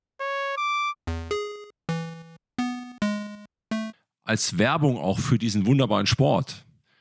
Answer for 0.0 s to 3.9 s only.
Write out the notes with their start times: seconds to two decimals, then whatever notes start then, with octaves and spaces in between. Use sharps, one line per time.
0.20 C#5
0.57 D6
1.07 E2
1.31 G#4
1.89 E3
2.58 B3
3.02 G#3
3.71 A3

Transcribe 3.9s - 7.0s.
als Werbung auch für diesen wunderbaren Sport.